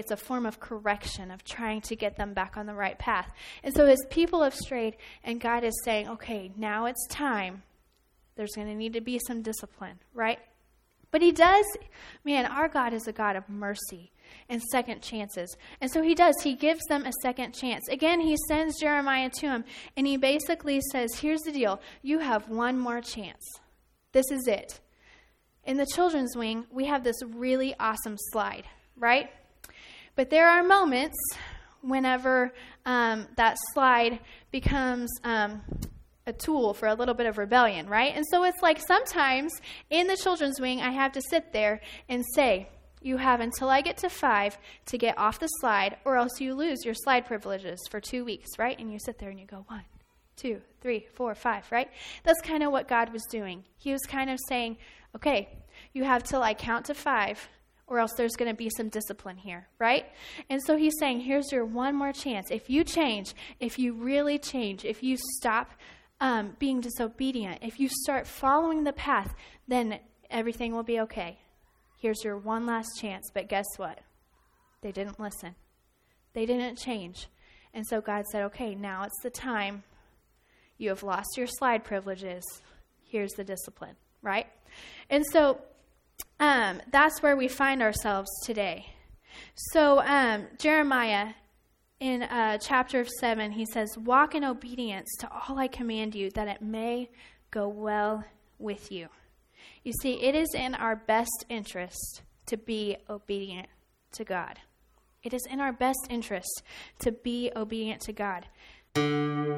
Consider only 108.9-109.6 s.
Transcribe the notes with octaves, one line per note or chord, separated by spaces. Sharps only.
D3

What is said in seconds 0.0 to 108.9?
It's a form of correction, of trying to get them back on the right path. And so, His people have strayed, and God is saying, okay, now it's time. There's going to need to be some discipline, right? But he does, man, our God is a God of mercy and second chances. And so he does. He gives them a second chance. Again, he sends Jeremiah to him, and he basically says, Here's the deal you have one more chance. This is it. In the children's wing, we have this really awesome slide, right? But there are moments whenever um, that slide becomes um, a tool for a little bit of rebellion, right? And so it's like sometimes in the children's wing, I have to sit there and say, You have until I get to five to get off the slide, or else you lose your slide privileges for two weeks, right? And you sit there and you go, One, two, three, four, five, right? That's kind of what God was doing. He was kind of saying, Okay, you have till I count to five or else there's going to be some discipline here, right? And so he's saying, here's your one more chance. If you change, if you really change, if you stop um, being disobedient, if you start following the path, then everything will be okay. Here's your one last chance. But guess what? They didn't listen, they didn't change. And so God said, okay, now it's the time. You have lost your slide privileges. Here's the discipline, right? And so um, that's where we find ourselves today. So um, Jeremiah in uh, chapter 7, he says, Walk in obedience to all I command you, that it may go well with you. You see, it is in our best interest to be obedient to God. It is in our best interest to be obedient to God.